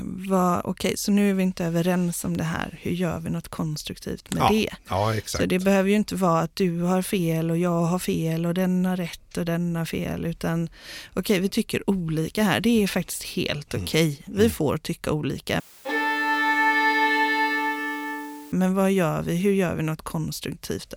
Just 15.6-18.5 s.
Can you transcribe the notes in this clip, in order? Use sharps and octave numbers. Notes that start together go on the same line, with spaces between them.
D4 A4